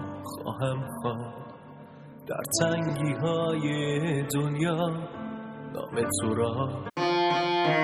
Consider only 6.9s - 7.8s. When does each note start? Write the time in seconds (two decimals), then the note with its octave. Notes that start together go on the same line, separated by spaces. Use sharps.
6.97 F3
7.30 F3
7.64 D#3